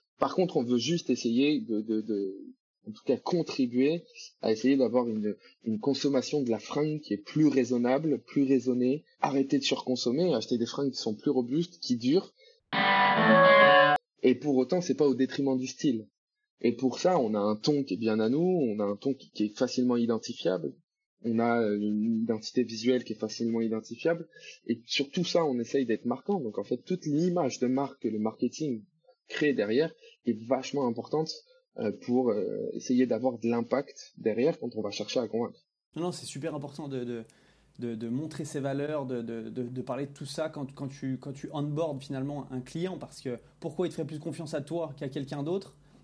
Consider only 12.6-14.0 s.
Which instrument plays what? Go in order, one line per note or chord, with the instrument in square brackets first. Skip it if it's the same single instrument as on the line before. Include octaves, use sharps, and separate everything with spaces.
[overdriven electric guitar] G3 B3
[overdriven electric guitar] E2 [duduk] A3
[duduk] C#5
[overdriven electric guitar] G#3
D3